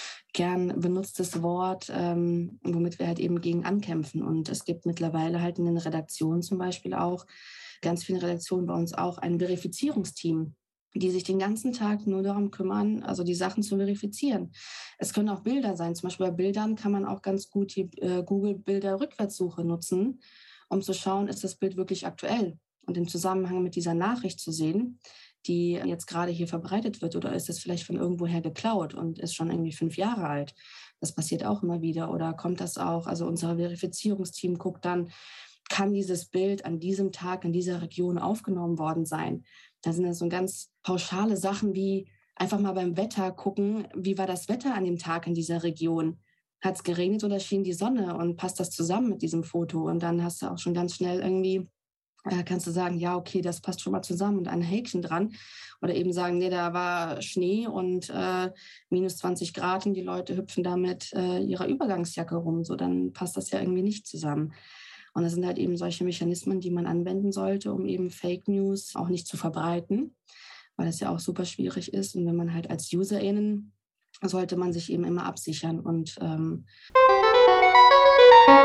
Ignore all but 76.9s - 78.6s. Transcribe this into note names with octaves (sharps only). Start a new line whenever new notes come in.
C5
G4
A4
B4
F#4
F#5
B5
C#5
C#5
B4
A#5
C#4